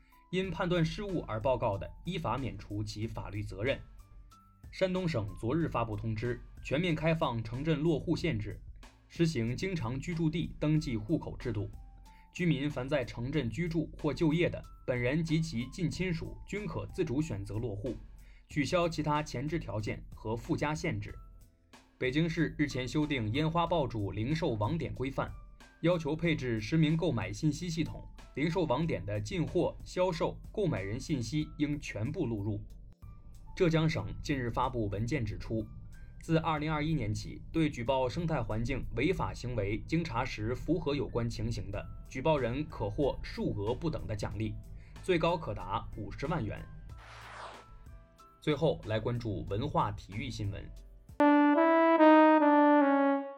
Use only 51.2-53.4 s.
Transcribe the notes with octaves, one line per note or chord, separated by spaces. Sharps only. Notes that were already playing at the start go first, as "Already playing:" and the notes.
Already playing: D4
E4
D#4
D4
C#4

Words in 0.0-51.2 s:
因判断失误而报告的，依法免除其法律责任。山东省昨日发布通知，全面开放城镇落户限制，实行经常居住地登记户口制度。居民凡在城镇居住或就业的，本人及其近亲属均可自主选择落户，取消其他前置条件和附加限制。北京市日前修订烟花爆竹零售网点规范，要求配置实名购买信息系统，零售网点的进货、销售、购买人信息应全部录入。浙江省近日发布文件指出，自2021年起，对举报生态环境违法行为，经查实符合有关情形的，举报人可获数额不等的奖励，最高可达五十万元。最后来关注文化体育新闻